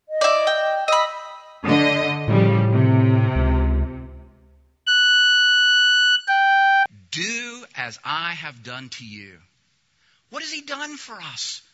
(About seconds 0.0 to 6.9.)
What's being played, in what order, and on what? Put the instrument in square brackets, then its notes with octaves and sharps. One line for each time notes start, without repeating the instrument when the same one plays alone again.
[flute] D#5
[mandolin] E4 D5
G5
[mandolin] D#5 B5 [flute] E6
[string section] D3 D#5
[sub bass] A2 [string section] C#3 F3 G3
[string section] C3
[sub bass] C#2
[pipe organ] F#6
G5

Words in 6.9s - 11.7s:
Do as I have done to you. What has he done for us?